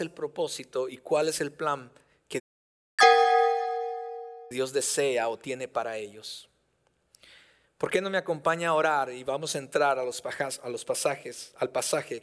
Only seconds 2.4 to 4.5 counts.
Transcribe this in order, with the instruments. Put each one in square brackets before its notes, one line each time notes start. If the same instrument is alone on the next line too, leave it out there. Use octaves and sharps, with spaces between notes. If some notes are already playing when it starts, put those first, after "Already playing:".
[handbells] A#4 F#5 G5 D#6 G#6 A6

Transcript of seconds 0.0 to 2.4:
el propósito y cuál es el plan que